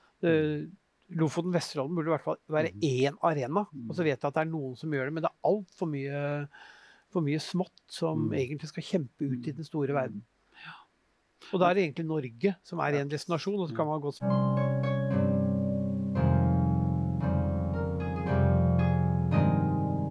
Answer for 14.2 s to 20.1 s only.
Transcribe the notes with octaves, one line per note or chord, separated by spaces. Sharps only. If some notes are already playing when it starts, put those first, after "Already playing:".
Already playing: C3 G3 C#4
C6
C#5
C#5
G2 G3 C4
F2 C3 D#3 G#3 C5
F2 C#3 G3 C4
A#4
G#4
G#4
F2 C3 G3 C4 G4
G#4
G2 D#3 G#3 C4 D#5